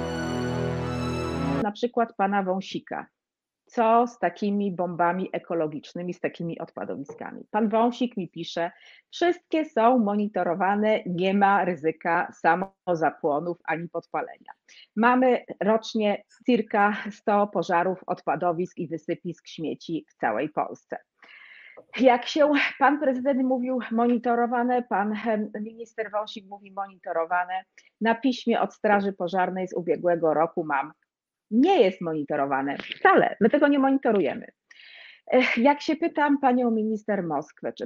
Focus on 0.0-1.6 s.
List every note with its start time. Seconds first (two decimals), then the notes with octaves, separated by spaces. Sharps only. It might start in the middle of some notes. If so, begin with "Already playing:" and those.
Already playing: E2 B2 F#6
0.34 E2 B2
0.78 E6
1.22 E2 C#3 E3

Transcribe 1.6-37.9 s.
na przykład pana Wąsika, co z takimi bombami ekologicznymi, z takimi odpadowiskami. Pan Wąsik mi pisze, wszystkie są monitorowane, nie ma ryzyka samozapłonów ani podpalenia. Mamy rocznie circa 100 pożarów odpadowisk i wysypisk śmieci w całej Polsce. Jak się pan prezydent mówił monitorowane, pan minister Wąsik mówi monitorowane, na piśmie od Straży Pożarnej z ubiegłego roku mam nie jest monitorowane wcale. My tego nie monitorujemy. Jak się pytam panią minister Moskwę czy